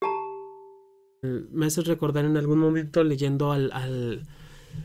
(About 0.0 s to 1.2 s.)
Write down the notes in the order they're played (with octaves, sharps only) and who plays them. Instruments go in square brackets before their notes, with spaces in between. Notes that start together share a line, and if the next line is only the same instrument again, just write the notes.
[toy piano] G4 A5 A#5